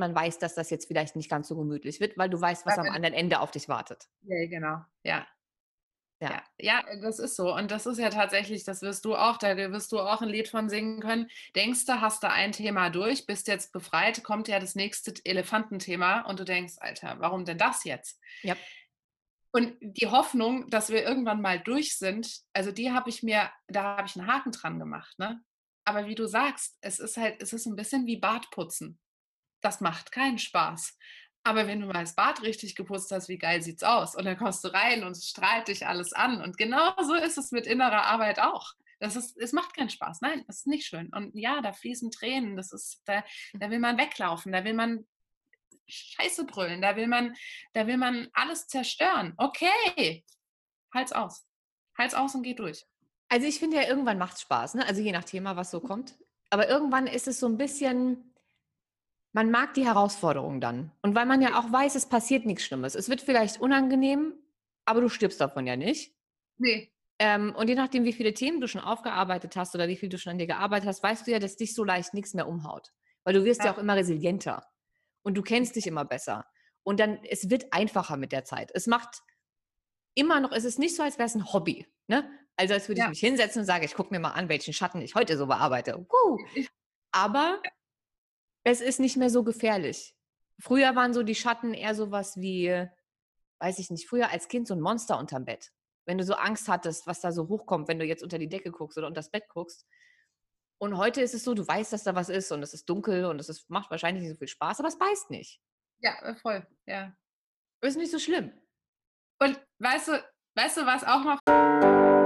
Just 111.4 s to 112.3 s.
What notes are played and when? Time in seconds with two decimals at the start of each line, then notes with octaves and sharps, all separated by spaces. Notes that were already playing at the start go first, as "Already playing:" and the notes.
111.47 D3 A#4
111.81 G3 B3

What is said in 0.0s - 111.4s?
man weiß, dass das jetzt vielleicht nicht ganz so gemütlich wird, weil du weißt, was am anderen Ende auf dich wartet. Ja, genau. Ja. Ja. ja, das ist so. Und das ist ja tatsächlich, das wirst du auch, da wirst du auch ein Lied von singen können. Denkst du, hast du ein Thema durch, bist jetzt befreit, kommt ja das nächste Elefantenthema und du denkst, Alter, warum denn das jetzt? Ja. Und die Hoffnung, dass wir irgendwann mal durch sind, also die habe ich mir, da habe ich einen Haken dran gemacht, ne? Aber wie du sagst, es ist halt, es ist ein bisschen wie Bartputzen. Das macht keinen Spaß. Aber wenn du mal das Bad richtig geputzt hast, wie geil sieht's aus? Und dann kommst du rein und es strahlt dich alles an. Und genau so ist es mit innerer Arbeit auch. Das ist, es macht keinen Spaß. Nein, das ist nicht schön. Und ja, da fließen Tränen. Das ist, da, da will man weglaufen. Da will man Scheiße brüllen. Da will man, da will man alles zerstören. Okay. Halt's aus. Halt's aus und geh durch. Also ich finde ja, irgendwann macht's Spaß, ne? Also je nach Thema, was so kommt. Aber irgendwann ist es so ein bisschen, man mag die Herausforderung dann. Und weil man ja auch weiß, es passiert nichts Schlimmes. Es wird vielleicht unangenehm, aber du stirbst davon ja nicht. Nee. Ähm, und je nachdem, wie viele Themen du schon aufgearbeitet hast oder wie viel du schon an dir gearbeitet hast, weißt du ja, dass dich so leicht nichts mehr umhaut. Weil du wirst ja, ja auch immer resilienter. Und du kennst dich immer besser. Und dann, es wird einfacher mit der Zeit. Es macht immer noch, es ist nicht so, als wäre es ein Hobby. Ne? Also als würde ja. ich mich hinsetzen und sage, ich gucke mir mal an, welchen Schatten ich heute so bearbeite. Uh. Aber es ist nicht mehr so gefährlich. Früher waren so die Schatten eher sowas wie, weiß ich nicht, früher als Kind so ein Monster unterm Bett. Wenn du so Angst hattest, was da so hochkommt, wenn du jetzt unter die Decke guckst oder unter das Bett guckst. Und heute ist es so, du weißt, dass da was ist und es ist dunkel und es ist, macht wahrscheinlich nicht so viel Spaß, aber es beißt nicht. Ja, äh, voll, ja. Ist nicht so schlimm. Und weißt du, weißt du, was auch noch